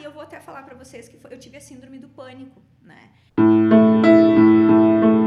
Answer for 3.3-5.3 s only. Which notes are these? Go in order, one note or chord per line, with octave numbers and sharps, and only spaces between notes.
A2
A3
E4
A2
A2
A3